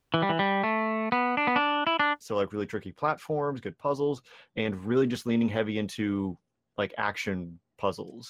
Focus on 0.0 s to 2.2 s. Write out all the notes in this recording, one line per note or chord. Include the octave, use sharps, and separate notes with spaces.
E3
G3
E3
G3
A3
B3
D4
B3
D4
E4
D4